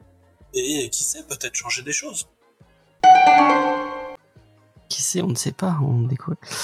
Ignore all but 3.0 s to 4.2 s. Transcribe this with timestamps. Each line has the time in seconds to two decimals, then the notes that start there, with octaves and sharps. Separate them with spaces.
3.03 F#5
3.15 G5
3.26 D4
3.38 C#4
3.49 C5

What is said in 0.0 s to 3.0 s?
et qui sait peut-être changer des choses